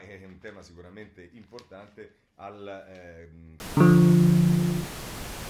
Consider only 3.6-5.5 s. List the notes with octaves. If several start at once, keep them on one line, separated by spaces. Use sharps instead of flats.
D3 F3